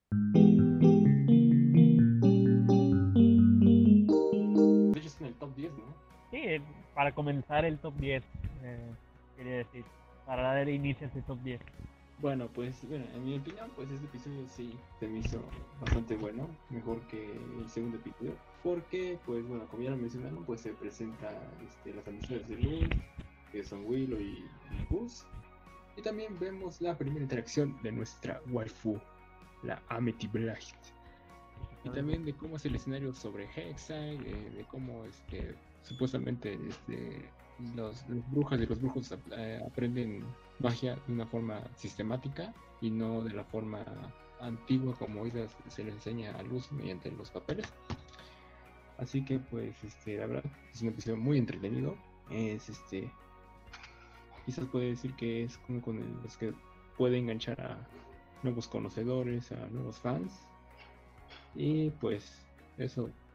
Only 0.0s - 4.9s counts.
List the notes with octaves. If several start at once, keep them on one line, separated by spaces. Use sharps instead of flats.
G#2
E3 G#3 B3 G4
G#2
E3 G#3 B3 G4
C#3
E3 A#3
C#3
E3 A#3
A#2
G3 C#4 G4
A#2
G3 C#4 G4
G2
G3 A#3
G2
G3 A#3
G#3
D#4 G4 A#4
G#3
D#4 G4 A#4